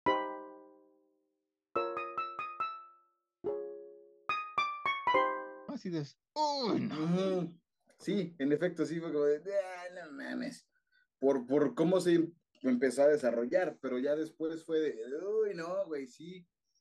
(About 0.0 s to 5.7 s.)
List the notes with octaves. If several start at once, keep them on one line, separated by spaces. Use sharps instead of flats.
D#4 G4 C5 B5
F4 A#4 C#5 E6
D#6
E6
D#6
E6
F4 G#4 C#5
D#6
D6
C#6
B5
D#4 G4 C5 C6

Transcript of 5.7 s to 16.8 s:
Así de, uy, no. Sí, en efecto, sí fue como de, "Ah, no mames, por, por cómo se empezó a desarrollar, pero ya después fue de, uy, no, güey, sí,